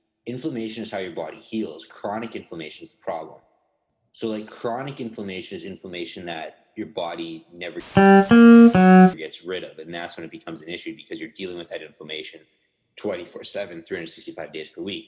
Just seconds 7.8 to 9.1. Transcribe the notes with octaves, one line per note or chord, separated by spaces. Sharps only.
G3
A#3
F#3